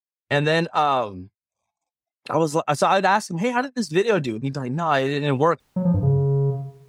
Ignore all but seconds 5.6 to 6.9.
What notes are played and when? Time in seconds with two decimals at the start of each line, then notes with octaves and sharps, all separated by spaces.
5.76 F#3
5.85 F3
5.94 G2
6.03 C#3